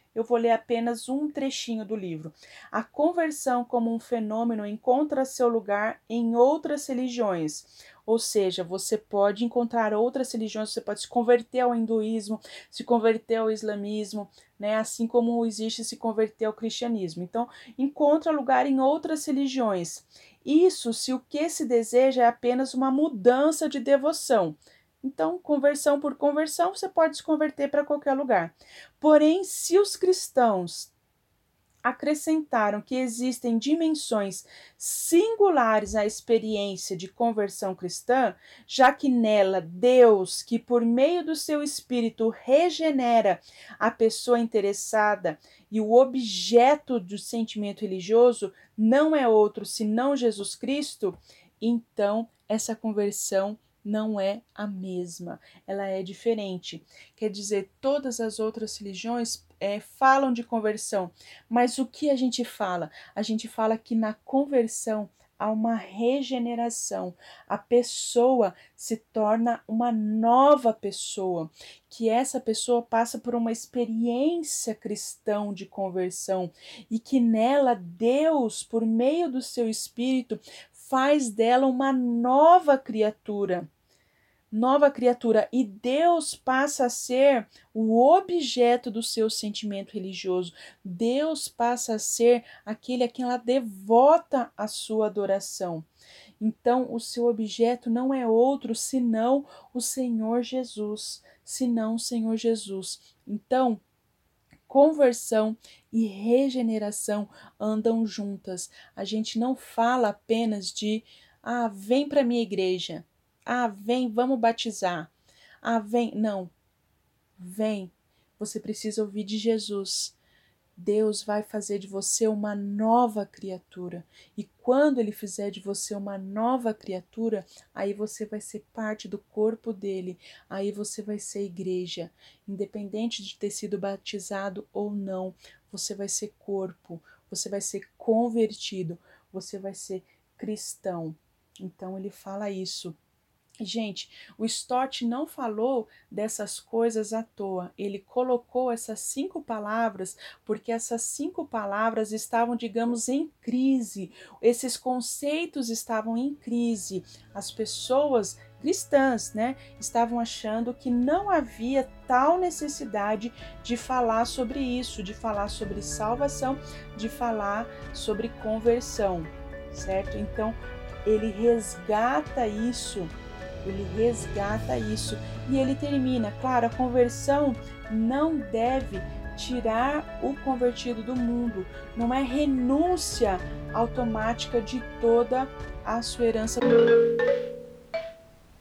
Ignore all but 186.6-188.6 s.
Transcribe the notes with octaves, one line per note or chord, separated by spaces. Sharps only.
E3 A#3 C#4 B4
A#4
G#4
A#4
B4
C#5
E5